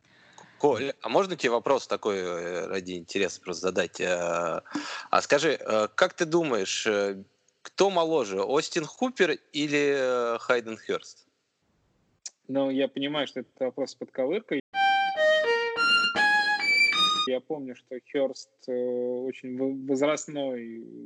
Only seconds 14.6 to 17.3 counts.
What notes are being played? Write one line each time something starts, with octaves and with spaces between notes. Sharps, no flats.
G5
D#5
A#4
F6
G#5
D7
D#6